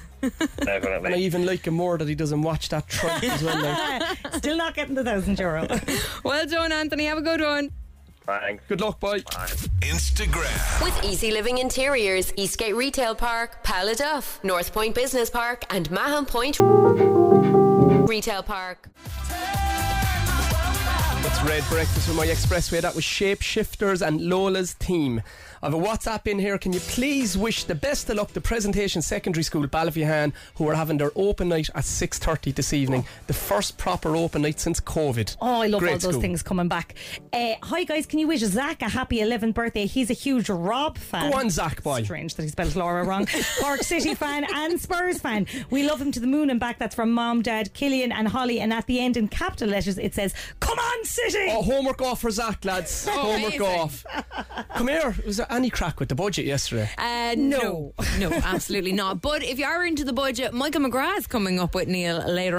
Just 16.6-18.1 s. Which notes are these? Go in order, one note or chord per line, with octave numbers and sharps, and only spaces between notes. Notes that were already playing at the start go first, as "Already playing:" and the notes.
Already playing: A#2 F3 G#3 G4
G#4
G#2 F3 G#3 A#4
G4
F4
C3 D#3 G3 G4
G4
F2 C#3 G#3